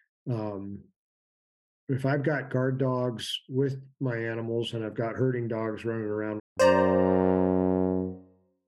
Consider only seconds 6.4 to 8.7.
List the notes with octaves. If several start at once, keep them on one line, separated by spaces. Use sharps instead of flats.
F#2 C5 D5 A#5